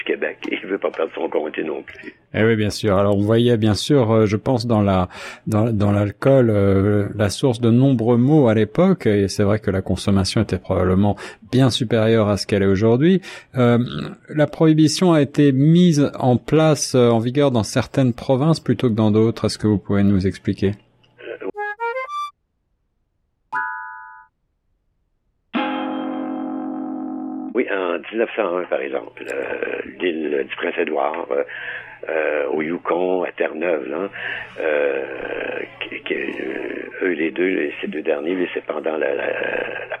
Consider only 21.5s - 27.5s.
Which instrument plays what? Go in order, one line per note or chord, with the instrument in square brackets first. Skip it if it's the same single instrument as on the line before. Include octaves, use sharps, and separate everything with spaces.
[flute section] G#4
A#4
C5
D6
[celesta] A5 B5 D#6 F6 F#6 G#6
[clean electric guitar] A3 C4 D#4 C5 G#5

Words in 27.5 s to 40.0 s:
1901, par exemple, l'île du Prince-Édouard, au Yukon, à Terre-Neuve, là, eux les deux, ces deux derniers, c'est pendant la,